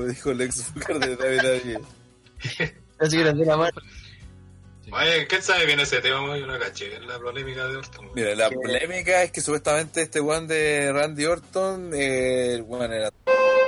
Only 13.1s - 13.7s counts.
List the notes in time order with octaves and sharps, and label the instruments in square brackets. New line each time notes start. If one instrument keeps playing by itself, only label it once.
[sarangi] C5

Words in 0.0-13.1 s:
dijo Lex Booker de David Así que de la mano. Oye, ¿quién sabe bien ese tema? Yo no caché. Es la polémica de Orton. Mira, la polémica es que supuestamente este one de Randy Orton, eh, el weón era